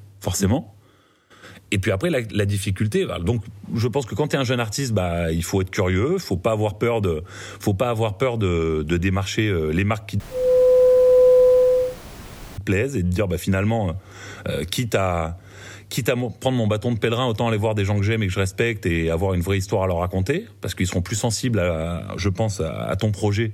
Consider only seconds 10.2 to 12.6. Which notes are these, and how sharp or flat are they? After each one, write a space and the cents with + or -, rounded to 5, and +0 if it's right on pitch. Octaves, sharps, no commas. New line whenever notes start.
B4 +40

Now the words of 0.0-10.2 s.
forcément. Et puis après, la, difficulté. Bah, donc, je pense que quand tu es un jeune artiste, bah, il faut être curieux, faut pas avoir peur de, faut pas avoir peur de, de démarcher euh, les marques qui